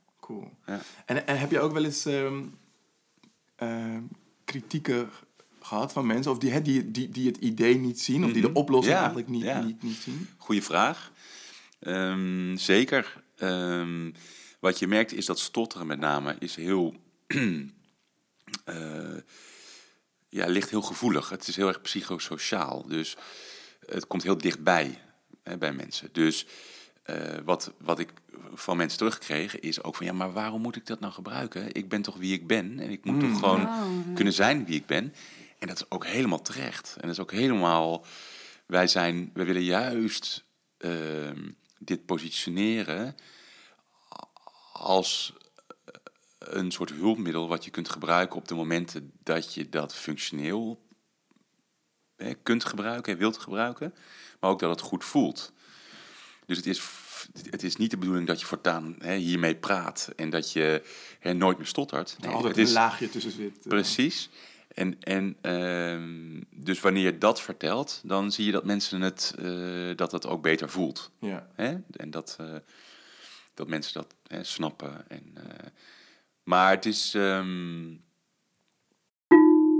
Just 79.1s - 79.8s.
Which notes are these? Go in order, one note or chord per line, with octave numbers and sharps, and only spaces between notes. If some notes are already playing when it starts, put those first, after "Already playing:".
D#4 F4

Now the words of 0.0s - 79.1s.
cool. ja. En, en heb je ook wel eens ehm, ehm, kritieken gehad van mensen, of die, die, die, die het idee niet zien, of die de Mhm. oplossing Ja, eigenlijk niet, ja. niet, niet zien? Goeie vraag. Ehm, zeker. Ehm, wat je merkt is dat stotteren met name is heel... eh, ja, ligt heel gevoelig. Het is heel erg psychosociaal. Dus het komt heel dichtbij hè, bij mensen. Dus eh, wat, wat ik van mensen terugkreeg is ook van... ja, maar waarom moet ik dat nou gebruiken? Ik ben toch wie ik ben en ik moet toch gewoon Wauw. kunnen zijn wie ik ben. En dat is ook helemaal terecht. En dat is ook helemaal... Wij, zijn, wij willen juist ehm, dit positioneren als een soort hulpmiddel wat je kunt gebruiken op de momenten dat je dat functioneel hè, kunt gebruiken en wilt gebruiken, maar ook dat het goed voelt. Dus het is, het is niet de bedoeling dat je voortaan hè, hiermee praat en dat je hè, nooit meer stottert. Er altijd het is, een laagje tussen zit. eh. Precies. En, en ehm, dus wanneer je dat vertelt, dan zie je dat mensen het, eh, dat het ook beter voelt. Ja. Hè? En dat, eh, dat mensen dat hè, snappen. En, maar het is, ehm,